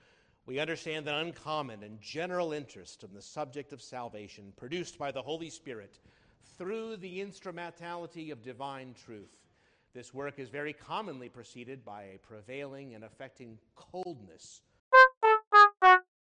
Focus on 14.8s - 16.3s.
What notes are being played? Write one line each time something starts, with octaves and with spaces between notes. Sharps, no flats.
C5
A4
G#4
F#4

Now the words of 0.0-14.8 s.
we understand an uncommon and general interest in the subject of salvation produced by the Holy Spirit through the instrumentality of divine truth. This work is very commonly preceded by a prevailing and affecting coldness